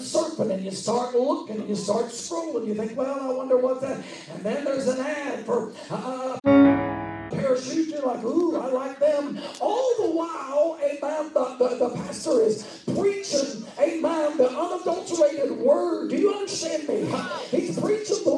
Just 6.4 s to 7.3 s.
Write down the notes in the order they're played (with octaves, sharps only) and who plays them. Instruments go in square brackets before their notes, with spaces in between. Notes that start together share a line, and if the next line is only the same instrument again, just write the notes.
[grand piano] G#2 [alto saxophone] C#4
[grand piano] E3